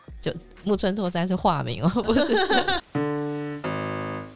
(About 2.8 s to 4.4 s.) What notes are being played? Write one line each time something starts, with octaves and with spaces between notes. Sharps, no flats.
D3
G#1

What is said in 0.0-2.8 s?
就木村拓哉是化名哦， 不是